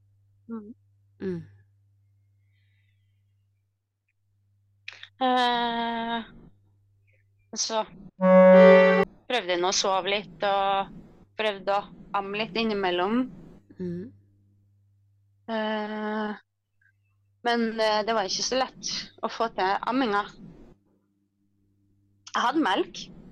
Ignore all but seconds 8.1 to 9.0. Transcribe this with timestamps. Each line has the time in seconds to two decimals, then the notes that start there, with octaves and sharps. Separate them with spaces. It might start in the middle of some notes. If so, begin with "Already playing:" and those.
8.21 F#3
8.54 G4 A4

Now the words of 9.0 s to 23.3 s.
prøvde jeg å sove litt og prøvde å amme litt innimellom. Mm. Eh, men eh, det var ikke så lett å få til amminga. Jeg hadde melk.